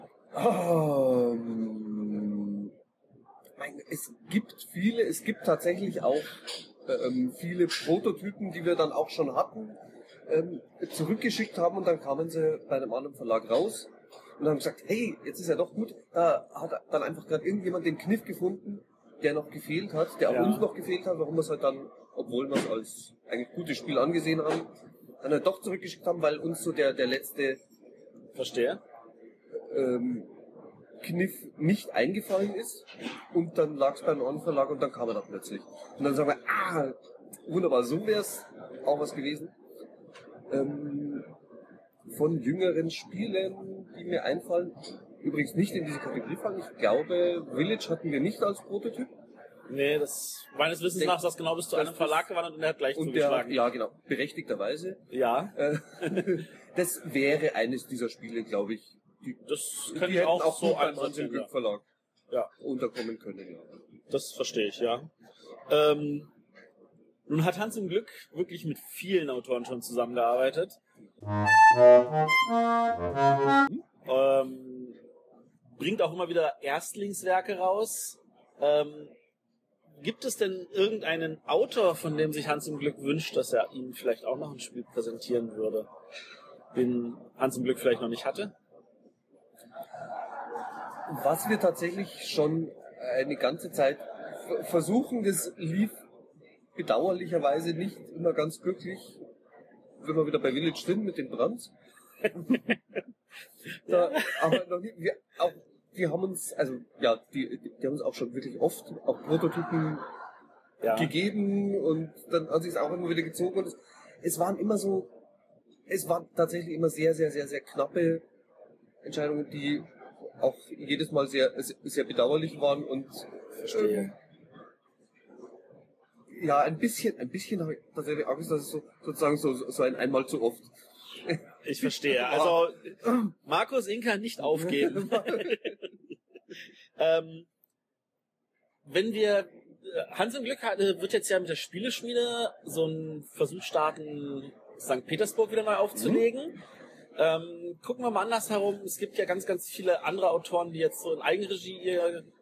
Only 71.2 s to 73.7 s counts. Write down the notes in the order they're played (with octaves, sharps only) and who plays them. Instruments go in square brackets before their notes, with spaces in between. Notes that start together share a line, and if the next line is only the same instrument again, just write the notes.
[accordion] G#2
A5
B2
D#3
C6
A#3
F2
C#3
C#3
C#4